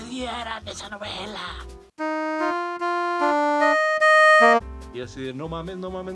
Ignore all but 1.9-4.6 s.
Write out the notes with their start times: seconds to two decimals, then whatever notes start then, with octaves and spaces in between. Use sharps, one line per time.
1.99 D#4
2.40 F4
2.80 F4
3.20 D4
3.61 D#5
4.01 D#5
4.41 A#3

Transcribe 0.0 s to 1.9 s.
dieran esa novela?